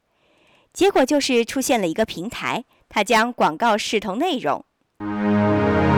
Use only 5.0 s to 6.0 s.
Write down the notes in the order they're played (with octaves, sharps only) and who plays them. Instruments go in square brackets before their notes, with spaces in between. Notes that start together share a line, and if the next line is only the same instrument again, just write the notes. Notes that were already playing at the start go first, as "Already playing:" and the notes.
Already playing: [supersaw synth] G#2 G#3 D#4
F2 C#3 G#3 D#4 A#4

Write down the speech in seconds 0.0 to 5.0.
结果就是出现了一个平台，它将广告视同内容。